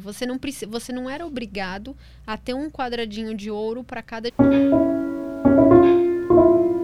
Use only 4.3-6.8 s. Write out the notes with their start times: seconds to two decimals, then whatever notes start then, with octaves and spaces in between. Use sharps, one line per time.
4.39 C#4
4.72 E4
5.45 C#4
5.58 E4
5.71 F4
6.30 F4
6.37 E4